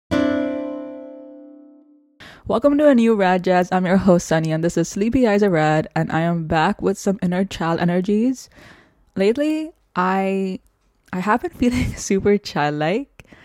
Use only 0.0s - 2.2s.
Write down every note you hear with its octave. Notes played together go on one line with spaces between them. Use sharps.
C4 D4 E4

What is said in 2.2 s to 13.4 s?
Welcome to a new Rad Jazz. I'm your host, Sunny, and this is Sleepy Eyes of Rad, and I am back with some inner child energies. Lately, I I have been feeling super childlike.